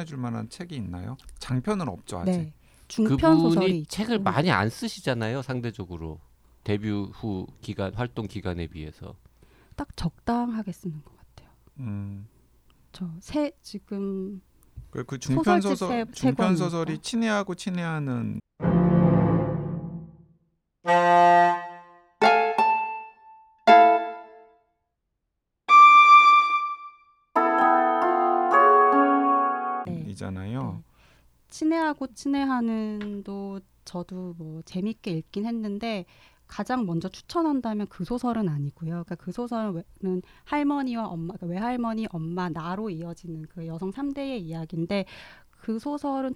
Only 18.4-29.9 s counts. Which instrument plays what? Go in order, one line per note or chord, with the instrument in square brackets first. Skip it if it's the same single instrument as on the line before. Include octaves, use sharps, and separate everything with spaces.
[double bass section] A1 D2 E3 F3
[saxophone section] F3
[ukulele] A4 F5 G#5
A5
E4 A4 F5
[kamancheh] D6
[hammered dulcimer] B3 E4 A4
B3 G5
F4
F#4 G#4 C#5
C#4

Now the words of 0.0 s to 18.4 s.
줄 만한 책이 있나요? 장편은 없죠 아직. 네. 중편 소설이. 책을 많이 안 쓰시잖아요 상대적으로 데뷔 후 기간 활동 기간에 비해서 딱 적당하게 쓰는 것 같아요. 음. 저새 지금 그, 그 중편 소설 세- 세 중편. 소설이 친애하고 친애하는